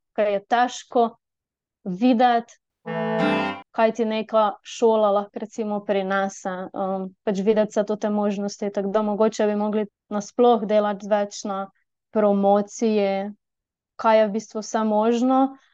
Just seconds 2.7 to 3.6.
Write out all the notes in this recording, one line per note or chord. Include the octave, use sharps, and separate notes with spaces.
E3 A3
G2 C4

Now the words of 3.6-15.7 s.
kaj ti neka šola lahko recimo prinese. Um, pač videti se te možnosti, tako da mogoče bi mogli nasploh delati več na promociji, kaj je v bistvu vse možno.